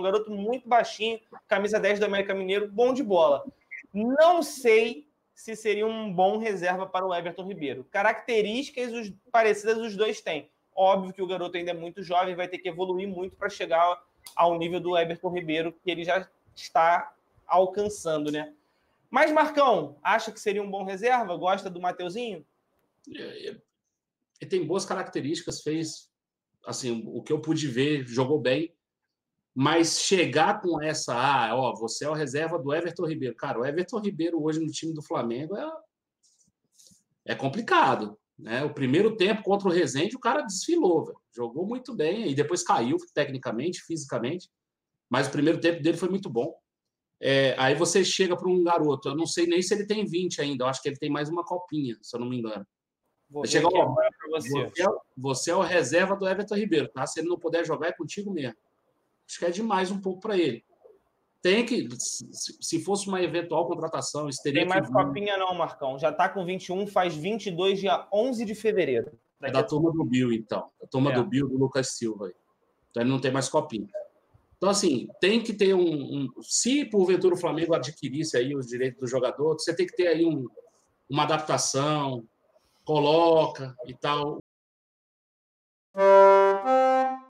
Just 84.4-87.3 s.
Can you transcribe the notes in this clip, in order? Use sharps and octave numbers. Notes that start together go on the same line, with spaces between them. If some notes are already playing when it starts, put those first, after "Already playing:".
G3
C4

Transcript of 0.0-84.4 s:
Um garoto muito baixinho, camisa 10 do América Mineiro, bom de bola. Não sei se seria um bom reserva para o Everton Ribeiro. Características parecidas os dois têm. Óbvio que o garoto ainda é muito jovem, vai ter que evoluir muito para chegar ao nível do Everton Ribeiro, que ele já está alcançando, né? Mas, Marcão, acha que seria um bom reserva? Gosta do Mateuzinho? Ele tem boas características, fez assim, o que eu pude ver, jogou bem. Mas chegar com essa, ah, ó, você é o reserva do Everton Ribeiro. Cara, o Everton Ribeiro hoje no time do Flamengo é, é complicado. Né? O primeiro tempo contra o Rezende, o cara desfilou, véio. jogou muito bem, e depois caiu tecnicamente, fisicamente, mas o primeiro tempo dele foi muito bom. É, aí você chega para um garoto, eu não sei nem se ele tem 20 ainda, eu acho que ele tem mais uma copinha, se eu não me engano. Chega, ó, você. Você, é, você é o reserva do Everton Ribeiro, tá? Se ele não puder jogar, é contigo mesmo. Acho que é demais um pouco para ele. Tem que, se fosse uma eventual contratação, isso teria Tem mais que... copinha não, Marcão. Já tá com 21, faz 22 dia 11 de fevereiro. É da turma do Bill, então. Da turma é. do Bill, do Lucas Silva. Então ele não tem mais copinha. Então, assim, tem que ter um, um, Se porventura o Flamengo adquirisse aí os direitos do jogador, você tem que ter aí um, uma adaptação, coloca e tal.